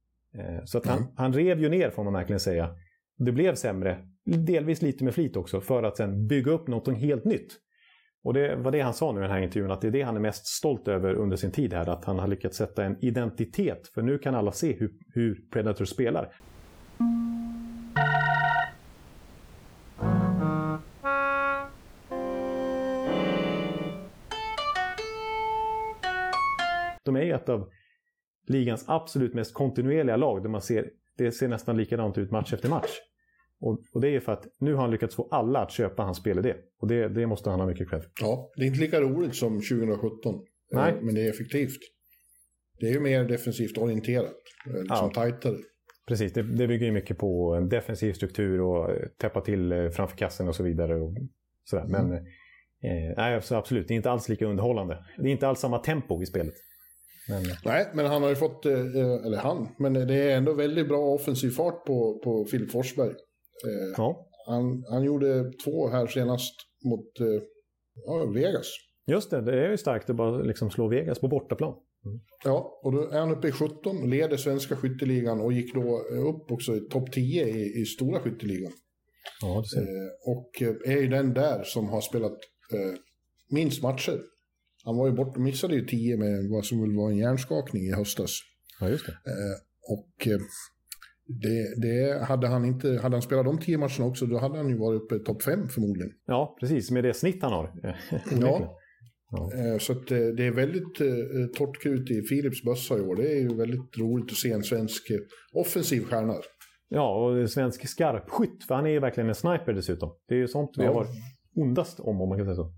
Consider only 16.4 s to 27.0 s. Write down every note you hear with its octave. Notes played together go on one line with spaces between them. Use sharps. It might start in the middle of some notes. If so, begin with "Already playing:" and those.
A#3
D3 F5 F#5 A#5
A1 F#3
D#3
C#4
G3 C4 F4
D3 E3 F#3 G#3 D#4 D5
A4
D5
F#4
A4
F#4
C#6
F4